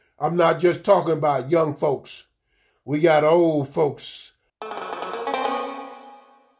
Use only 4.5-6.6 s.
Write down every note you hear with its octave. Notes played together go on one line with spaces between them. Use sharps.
A3
G#3
G3
F#3
F3
F#3
A#3
C#4
C4
B3 C#4